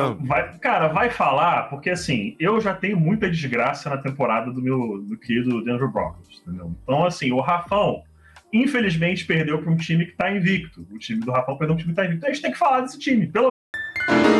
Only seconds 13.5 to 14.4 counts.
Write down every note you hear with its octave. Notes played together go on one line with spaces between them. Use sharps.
A6
F#6 C7
F#2 C3 A3 D4 E4 F4
A3 A#3 D#4 G#4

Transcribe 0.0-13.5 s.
vamos. Vai, cara, vai falar, porque assim, eu já tenho muita desgraça na temporada do meu do querido Denver Broncos, entendeu? Então, assim, o Rafão infelizmente perdeu para um time que está invicto. O time do Rafão perdeu um time que está invicto. Então a gente tem que falar desse time, pelo